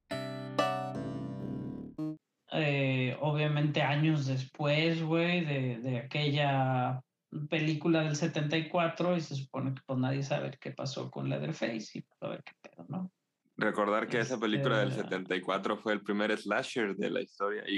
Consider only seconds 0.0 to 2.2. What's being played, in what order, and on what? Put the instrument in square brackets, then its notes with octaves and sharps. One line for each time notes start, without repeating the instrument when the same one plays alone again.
[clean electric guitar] C3 G3 D4 [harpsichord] E5
[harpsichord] C#5 F#5 A#5 [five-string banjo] D5 E5
[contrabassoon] A1 [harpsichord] G2
[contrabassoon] D1
D#3